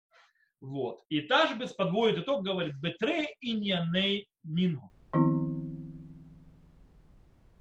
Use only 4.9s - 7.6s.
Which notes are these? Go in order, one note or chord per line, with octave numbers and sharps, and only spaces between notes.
D#3 F3 B3 C4 E4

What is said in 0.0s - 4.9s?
Вот. И Тажбес подводит итог, говорит, Бетре и Няней Нингу.